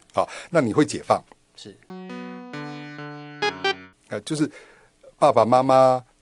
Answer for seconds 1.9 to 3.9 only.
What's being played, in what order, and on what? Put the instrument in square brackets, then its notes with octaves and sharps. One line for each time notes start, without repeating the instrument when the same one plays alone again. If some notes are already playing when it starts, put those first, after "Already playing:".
Already playing: [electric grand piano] F#3
B3
D3
D3
[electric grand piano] F#2 [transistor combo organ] G#4
[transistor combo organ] G4